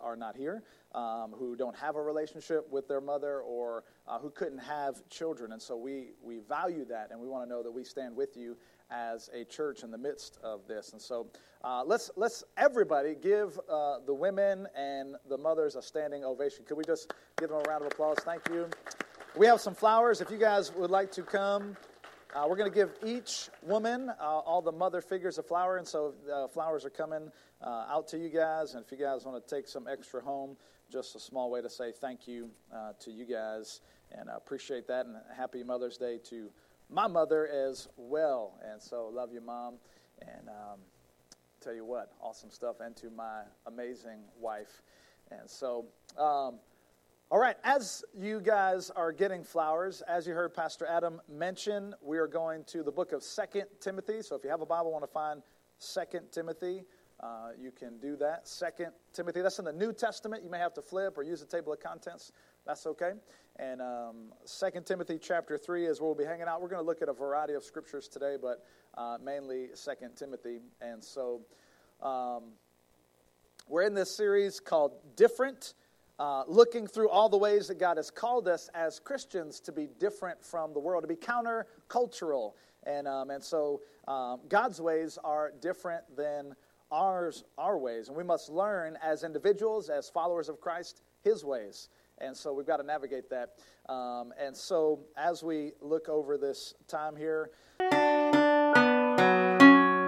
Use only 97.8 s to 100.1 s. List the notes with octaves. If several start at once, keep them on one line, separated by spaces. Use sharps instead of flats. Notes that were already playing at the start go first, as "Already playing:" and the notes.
Already playing: F#4
D4
D4
B3
F#3
C#4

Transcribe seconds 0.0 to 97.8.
are not here, um, who don't have a relationship with their mother, or uh, who couldn't have children. And so we, we value that, and we want to know that we stand with you as a church in the midst of this. And so uh, let's, let's everybody give uh, the women and the mothers a standing ovation. Could we just give them a round of applause? Thank you. We have some flowers. If you guys would like to come, uh, we're going to give each woman, uh, all the mother figures, a flower, and so uh, flowers are coming uh, out to you guys. And if you guys want to take some extra home, just a small way to say thank you to you guys, and I appreciate that. And happy Mother's Day to my mother as well. And so, love you, mom. And um, tell you what, awesome stuff. And to my amazing wife. And so. Um, all right, as you guys are getting flowers, as you heard Pastor Adam mention, we are going to the book of Second Timothy. So if you have a Bible, want to find Second Timothy, uh, you can do that. Second Timothy, that's in the New Testament. You may have to flip or use the table of contents. That's okay. And um, 2 Timothy chapter 3 is where we'll be hanging out. We're going to look at a variety of scriptures today, but uh, mainly 2 Timothy. And so um, we're in this series called Different uh, looking through all the ways that God has called us as Christians to be different from the world, to be countercultural. And, um, and so um, God's ways are different than ours, our ways. And we must learn as individuals, as followers of Christ, His ways. And so we've got to navigate that. Um, and so as we look over this time here,